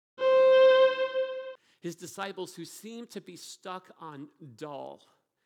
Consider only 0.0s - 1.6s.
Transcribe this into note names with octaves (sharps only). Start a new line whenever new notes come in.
C5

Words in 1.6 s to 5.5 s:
His disciples who seem to be stuck on dull